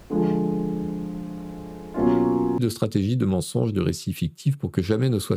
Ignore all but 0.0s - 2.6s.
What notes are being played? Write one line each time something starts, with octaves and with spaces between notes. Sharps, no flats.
D3 F3 G#3
B2 F#3 A#3 C#4 F4